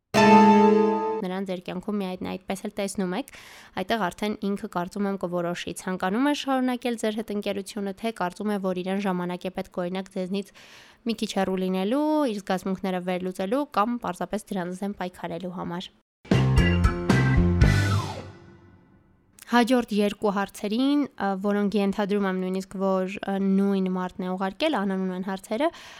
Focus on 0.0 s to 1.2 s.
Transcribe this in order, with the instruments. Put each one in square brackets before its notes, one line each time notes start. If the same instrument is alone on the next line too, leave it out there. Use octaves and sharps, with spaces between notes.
[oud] G#3 E4 A4